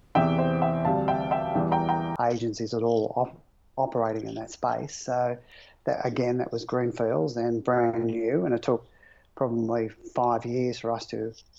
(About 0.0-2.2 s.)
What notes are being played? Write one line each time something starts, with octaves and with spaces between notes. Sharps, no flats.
E2 C3 E3 E5 G5
C5 E5
E5 G5
D2 C3 G3 F5 A5
E5 G5
E5 G5
E2 E3 G3
G5 A#5
G5 A#5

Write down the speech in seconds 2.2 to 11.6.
agencies at all op- operating in that space. So that again, that was greenfields and brand new, and it took probably five years for us to